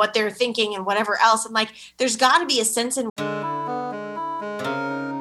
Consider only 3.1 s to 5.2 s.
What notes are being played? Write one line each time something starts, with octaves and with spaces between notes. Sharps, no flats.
D3 G#3
E4
B3
G#3
E4
G#3
C3
C#3 A#4
D#4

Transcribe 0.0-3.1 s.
what they're thinking and whatever else and like there's got to be a sense in